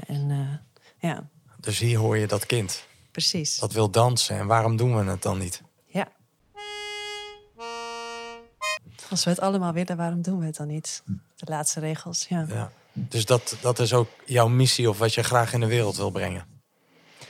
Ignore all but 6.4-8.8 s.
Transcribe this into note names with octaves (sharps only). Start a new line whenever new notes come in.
G#4
A#3
D#5 C6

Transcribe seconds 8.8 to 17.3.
Als we het allemaal willen, waarom doen we het dan niet? De laatste regels, ja. Ja. Dus dat, dat is ook jouw missie of wat je graag in de wereld wil brengen.